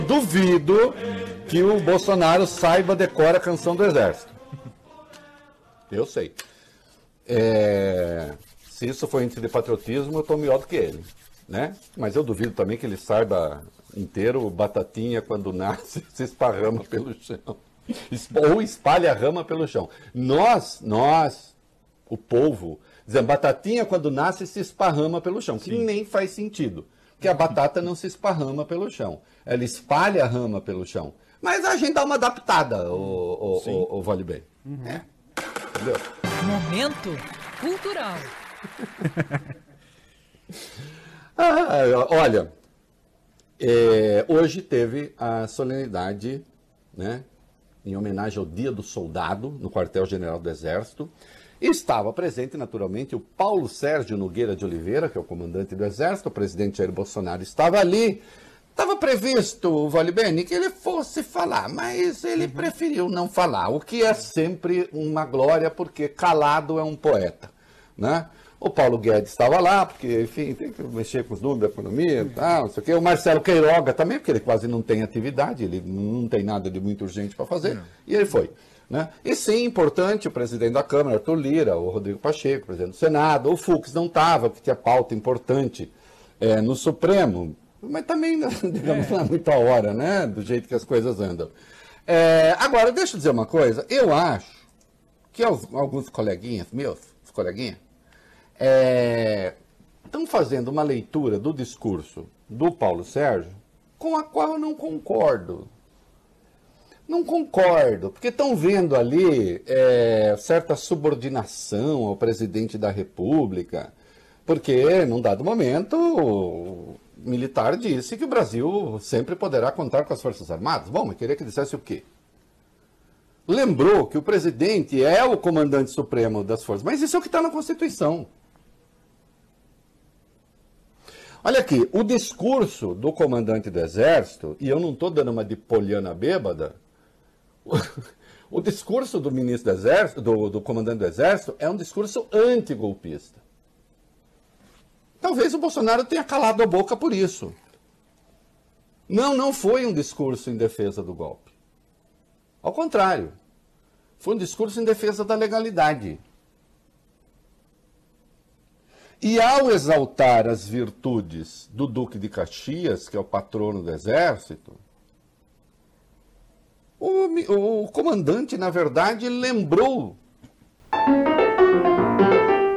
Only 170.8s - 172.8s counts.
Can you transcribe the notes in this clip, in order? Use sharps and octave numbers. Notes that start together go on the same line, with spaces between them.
A5
C#4
D#4
A4
F#4
F3
F4
A#1
G3
A4
G4